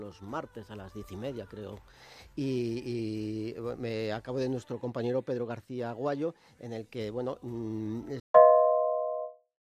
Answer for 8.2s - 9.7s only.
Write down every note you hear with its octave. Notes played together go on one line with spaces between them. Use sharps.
B4 D#5 F5 C6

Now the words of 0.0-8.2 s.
los martes a las diez y media, creo y, me acabo de nuestro compañero Pedro García Aguayo, en el que bueno mm,